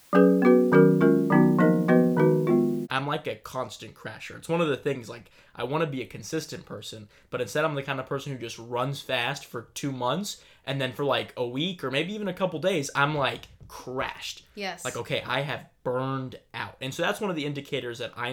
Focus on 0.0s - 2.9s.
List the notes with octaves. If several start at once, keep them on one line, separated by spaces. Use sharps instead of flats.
F#3 C#4 G#4 B4
B3 F#4 B4
D#3 F#3 C#4 F#4 A#4
G#3 C#4 F4 A#4
D#3 F#3 B3 D#4 F#4
F3 A#3 D#4 A#4 D#5
F3 B3 F#4 B4 D#5
D#3 G#3 D#4 F#4 B4
G#3 B3 F4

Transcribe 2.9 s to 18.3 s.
i'm like a constant crasher it's one of the things like i want to be a consistent person but instead i'm the kind of person who just runs fast for two months and then for like a week or maybe even a couple days i'm like crashed Yes. like okay i have burned out and so that's one of the indicators that i